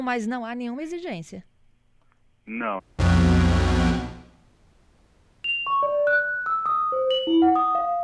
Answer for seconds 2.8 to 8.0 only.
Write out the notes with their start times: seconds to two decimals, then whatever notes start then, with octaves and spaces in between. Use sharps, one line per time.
2.99 B1 F2 B2
5.44 F7
5.67 C#6
5.83 D5
6.07 F#6
6.46 E6
6.66 D#6
6.92 C5
7.11 F#7
7.27 E4
7.42 F#5
7.56 D#6
7.75 F5